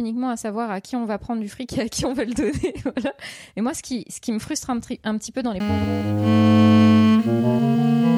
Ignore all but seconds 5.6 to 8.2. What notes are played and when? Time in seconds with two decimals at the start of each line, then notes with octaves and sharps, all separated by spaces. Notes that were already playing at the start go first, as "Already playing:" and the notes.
Already playing: G#3
5.68 F#2
5.80 F#2
5.85 G2
6.03 G#2
6.20 A3
7.24 A#2 A#3
7.42 B2
7.60 C#3
7.77 D3
8.02 E3